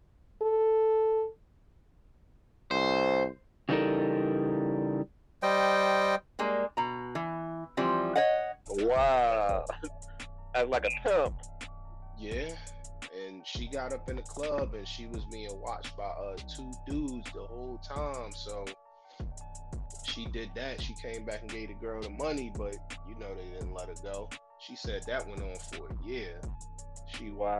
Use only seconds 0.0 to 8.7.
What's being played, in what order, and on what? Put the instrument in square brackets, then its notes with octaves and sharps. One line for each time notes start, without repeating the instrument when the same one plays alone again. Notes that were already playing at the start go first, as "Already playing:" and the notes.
[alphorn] A4
[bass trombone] C2 [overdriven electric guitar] C5
[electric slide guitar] C#3 E3 G3 D#4 A4 A#4
[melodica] G3 C5 D#5 G5
[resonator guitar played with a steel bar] G3 G#3 A#3
B2 A#5
E3
E3 F3 G3 C4
C#5 D#5 F#5